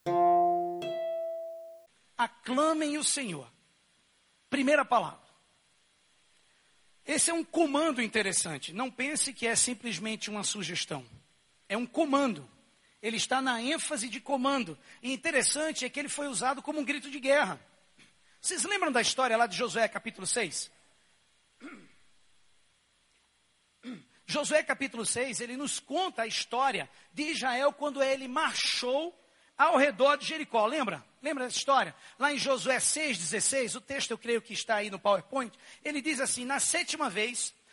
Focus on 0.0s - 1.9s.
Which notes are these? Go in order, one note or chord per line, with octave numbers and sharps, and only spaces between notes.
F3
E5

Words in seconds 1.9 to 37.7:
Aclamem o Senhor. Primeira palavra. Esse é um comando interessante. Não pense que é simplesmente uma sugestão. É um comando. Ele está na ênfase de comando. E interessante é que ele foi usado como um grito de guerra. Vocês lembram da história lá de Josué capítulo 6? Josué capítulo 6, ele nos conta a história de Israel quando ele marchou ao redor de Jericó. Lembra? Lembra dessa história? Lá em Josué 6,16, o texto eu creio que está aí no PowerPoint, ele diz assim: Na sétima vez,